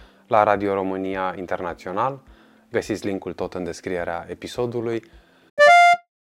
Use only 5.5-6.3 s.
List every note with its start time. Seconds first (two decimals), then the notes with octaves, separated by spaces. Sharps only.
5.59 D5
5.67 F5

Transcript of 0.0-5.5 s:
la Radio România Internațional. Găsiți linkul tot în descrierea episodului.